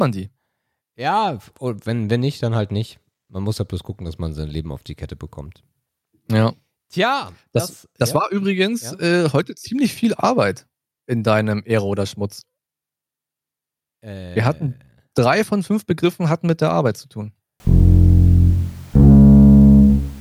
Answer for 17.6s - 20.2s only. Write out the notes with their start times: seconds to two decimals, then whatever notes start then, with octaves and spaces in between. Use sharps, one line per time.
17.67 F1
18.95 C#2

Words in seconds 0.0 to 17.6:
man die. Ja, wenn, wenn nicht, dann halt nicht. Man muss ja bloß gucken, dass man sein Leben auf die Kette bekommt. Ja. Tja, Das, das, ja. war übrigens Ja. äh, heute ziemlich viel Arbeit in deinem Ehre oder Schmutz. Äh, wir hatten- Drei von fünf Begriffen hatten mit der Arbeit zu tun.